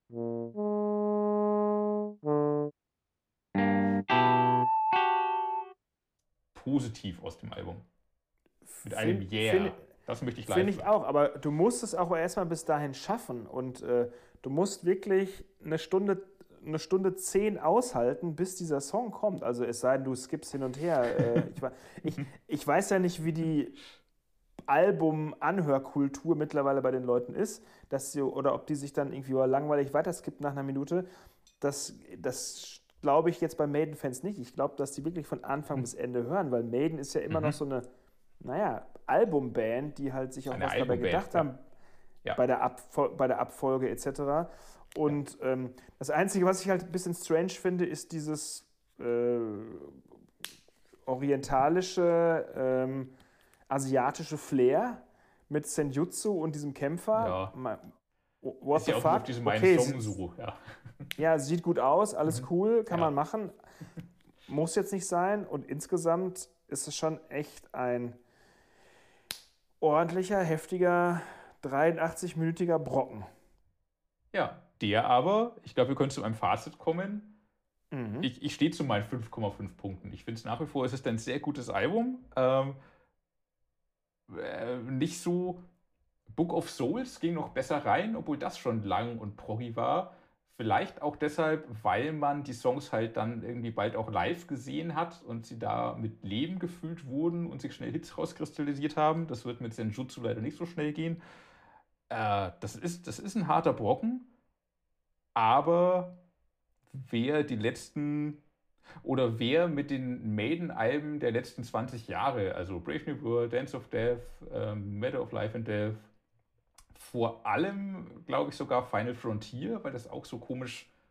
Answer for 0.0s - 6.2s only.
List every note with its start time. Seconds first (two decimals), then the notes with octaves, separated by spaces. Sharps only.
0.12 A#2
0.56 G#3
2.25 D3
3.55 G2 A#3
4.10 B2 E4 G4 A5
4.93 F#4 G4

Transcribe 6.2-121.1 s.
positiv aus dem Album. Mit einem Yeah. Find, das möchte ich live. Finde ich auch, aber du musst es auch erstmal bis dahin schaffen und äh, du musst wirklich eine Stunde, eine Stunde zehn aushalten, bis dieser Song kommt. Also es sei denn, du skippst hin und her. Äh, ich, ich, ich weiß ja nicht, wie die Album-Anhörkultur mittlerweile bei den Leuten ist, dass sie, oder ob die sich dann irgendwie langweilig weiterskippt nach einer Minute. Das, das glaube ich jetzt bei Maiden-Fans nicht. Ich glaube, dass die wirklich von Anfang mhm. bis Ende hören, weil Maiden ist ja immer mhm. noch so eine, naja, Albumband, die halt sich auch eine was dabei gedacht ja. haben ja. Bei, der bei der Abfolge etc. Und ja. ähm, das Einzige, was ich halt ein bisschen strange finde, ist dieses äh, orientalische, ähm, asiatische Flair mit Senjutsu und diesem Kämpfer. Ja. What ist the ja fuck? Auf diesem okay, so, ja. ja, sieht gut aus, alles mhm. cool, kann ja. man machen. Muss jetzt nicht sein. Und insgesamt ist es schon echt ein ordentlicher, heftiger, 83-minütiger Brocken. Ja, der aber, ich glaube, wir können zu einem Fazit kommen. Mhm. Ich, ich stehe zu meinen 5,5 Punkten. Ich finde es nach wie vor, es ist ein sehr gutes Album. Ähm, äh, nicht so Book of Souls ging noch besser rein, obwohl das schon lang und proggy war. Vielleicht auch deshalb, weil man die Songs halt dann irgendwie bald auch live gesehen hat und sie da mit Leben gefüllt wurden und sich schnell Hits rauskristallisiert haben. Das wird mit Senjutsu leider nicht so schnell gehen. Äh, das, ist, das ist ein harter Brocken, aber wer die letzten oder wer mit den Maiden-Alben der letzten 20 Jahre, also Brave New World, Dance of Death, ähm, Matter of Life and Death, vor allem, glaube ich, sogar Final Frontier, weil das auch so komisch